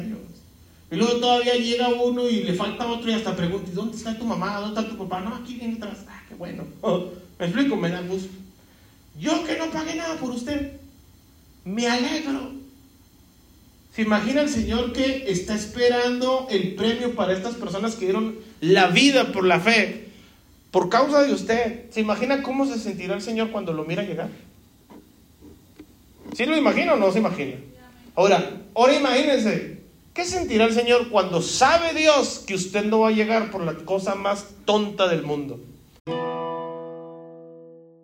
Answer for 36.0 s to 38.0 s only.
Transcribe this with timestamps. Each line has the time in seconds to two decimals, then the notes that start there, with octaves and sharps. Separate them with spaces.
36.07 E3 B3 D5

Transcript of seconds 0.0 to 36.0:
a Dios. Y luego todavía llega uno y le falta otro y hasta pregunta, ¿dónde está tu mamá? ¿Dónde está tu papá? No, aquí viene atrás. Ah, qué bueno. me explico, me da gusto. Yo que no pagué nada por usted. me alegro. ¿Se imagina el Señor que está esperando el premio para estas personas que dieron la vida por la fe, por causa de usted? ¿Se imagina cómo se sentirá el Señor cuando lo mira llegar? ¿Sí lo imagina o no se imagina? Ahora, ahora imagínense, ¿qué sentirá el Señor cuando sabe Dios que usted no va a llegar por la cosa más tonta del mundo?